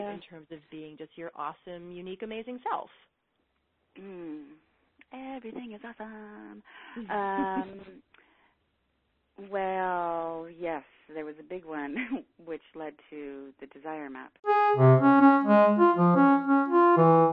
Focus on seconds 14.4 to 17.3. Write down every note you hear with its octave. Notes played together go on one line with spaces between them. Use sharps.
G#4
C3
C#4
C#4
G#3
F4
F3
C#4
C#4
F4
E3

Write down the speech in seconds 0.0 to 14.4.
Yeah. In terms of being just your awesome, unique, amazing self. Mm. Everything is awesome. um, well, yes, there was a big one which led to the desire map.